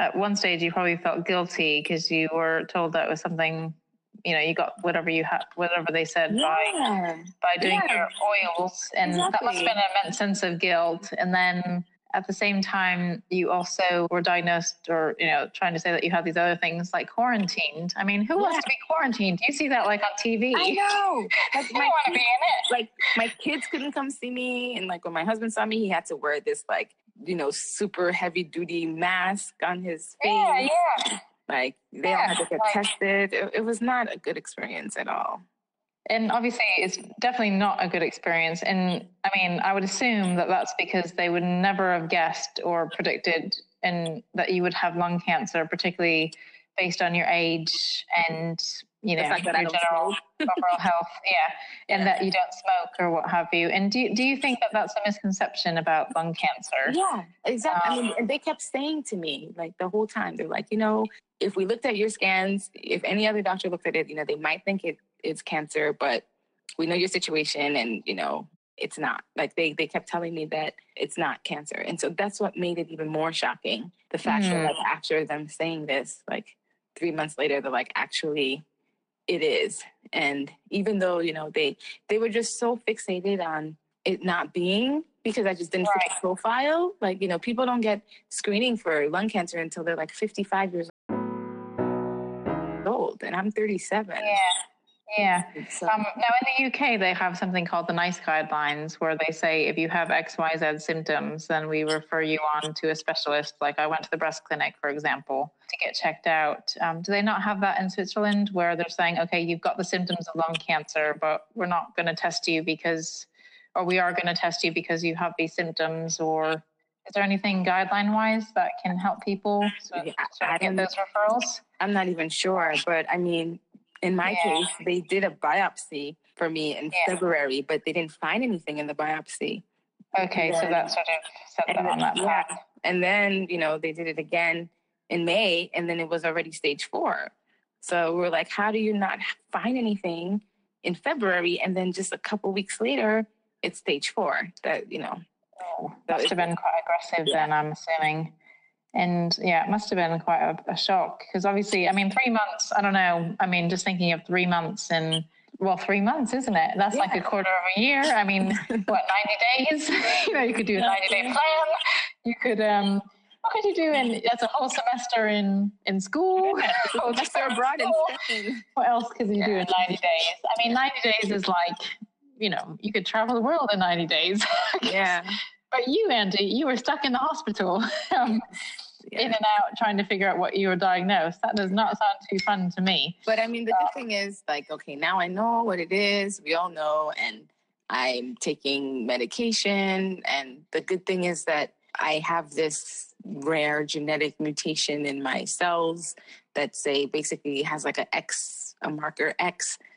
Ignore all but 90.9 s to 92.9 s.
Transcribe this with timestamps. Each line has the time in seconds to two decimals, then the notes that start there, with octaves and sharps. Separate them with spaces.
91.09 A2 F#3 B3
91.78 B1 B2 F#3 B3
92.46 C#2 C#3 E3 G#3 D#4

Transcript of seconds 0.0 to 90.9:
at one stage you probably felt guilty because you were told that it was something you know you got whatever you had whatever they said yeah. by by doing yeah. your oils. And exactly. that must have been an immense sense of guilt. And then at the same time you also were diagnosed or you know trying to say that you have these other things like quarantined. I mean who yeah. wants to be quarantined? Do you see that like on tv i know. Like my want to be in it. like my kids couldn't come see me. And like when my husband saw me he had to wear this like you know super heavy duty mask on his face. yeah yeah like they yeah, all had to get like, tested it, it was not a good experience at all and obviously, it's definitely not a good experience. And I mean, I would assume that that's because they would never have guessed or predicted and that you would have lung cancer, particularly based on your age and you know your general overall health. Yeah, and yeah. that you don't smoke or what have you. And do do you think that that's a misconception about lung cancer? Yeah, exactly. Um, I mean, um, they kept saying to me like the whole time, they're like, you know, if we looked at your scans, if any other doctor looked at it, you know, they might think it it's cancer, but we know your situation and, you know, it's not. Like they they kept telling me that it's not cancer. And so that's what made it even more shocking. The fact mm. that like after them saying this, like three months later, they're like, actually, it is. And even though, you know, they they were just so fixated on it not being because I just didn't right. fit the profile. Like, you know, people don't get screening for lung cancer until they're like 55 years